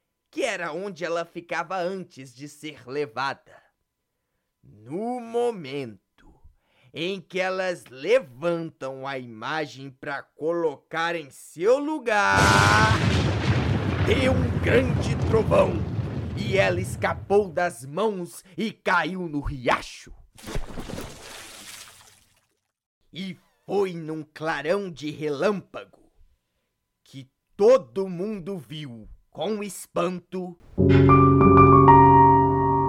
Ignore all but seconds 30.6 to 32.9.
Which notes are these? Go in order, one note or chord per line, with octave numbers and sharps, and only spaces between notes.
F#2 C#3 G3
D6
F#2 C#3 G3 D6
D6
C#6
A#5